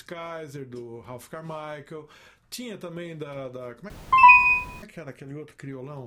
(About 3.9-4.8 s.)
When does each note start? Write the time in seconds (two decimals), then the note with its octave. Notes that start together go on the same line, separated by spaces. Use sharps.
4.12 C6
4.18 E7
4.23 B5
4.28 D#7